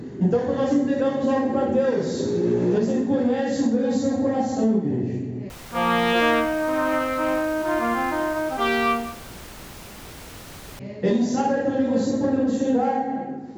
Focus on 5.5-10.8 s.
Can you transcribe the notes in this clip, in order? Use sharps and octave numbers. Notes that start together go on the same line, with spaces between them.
F3 A#3
F4
D#4
C4
D#4
D#4 F4
A#3
C4
D#4
D#4
C4
A#3 G4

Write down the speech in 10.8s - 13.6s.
Ele sabe até onde você podemos chegar.